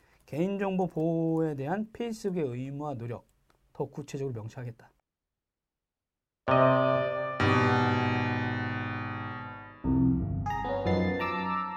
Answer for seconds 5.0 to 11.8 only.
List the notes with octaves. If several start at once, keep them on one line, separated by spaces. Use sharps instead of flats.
C3 D5 D#5
G#1 B2 G4
C2 F2
G1
G#4 A#5
B3 C#4
F#2 F3 B3 D#4 A6 C7
A5 A#5 D6 E6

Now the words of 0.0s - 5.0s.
개인정보 보호에 대한 페이스북의 의무와 노력 더 구체적으로 명시하겠다.